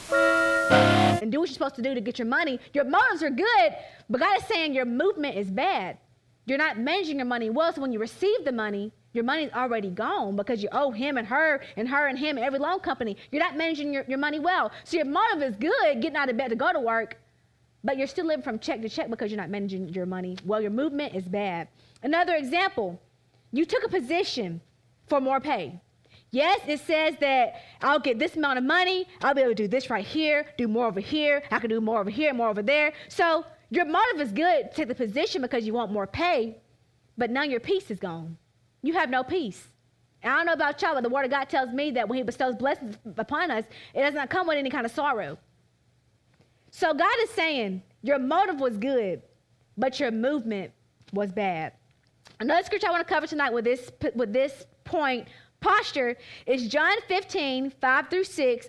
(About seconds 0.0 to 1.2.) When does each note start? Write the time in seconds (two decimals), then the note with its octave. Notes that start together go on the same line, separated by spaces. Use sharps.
0.12 E4 C#5 F6 A#6
0.71 C#2 G#2 F4 C5 D#5 F#5